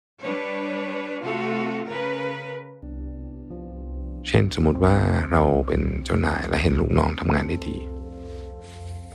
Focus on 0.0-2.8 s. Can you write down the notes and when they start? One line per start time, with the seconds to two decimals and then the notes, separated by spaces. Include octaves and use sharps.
0.22 G3 D4 B4 C#5
1.21 C3 A3 F4 F#4 A4
1.86 C#3 A#4 B4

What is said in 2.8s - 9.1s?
เช่นสมมติว่าเราเป็นเจ้านายและเห็นลูกน้องทำงานได้ดี